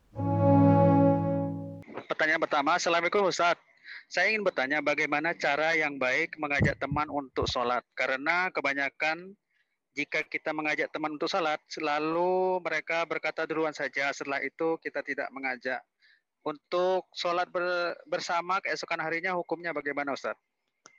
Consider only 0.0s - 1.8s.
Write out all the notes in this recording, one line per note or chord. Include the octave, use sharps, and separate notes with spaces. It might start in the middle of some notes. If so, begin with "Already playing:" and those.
G#2 E3 C#4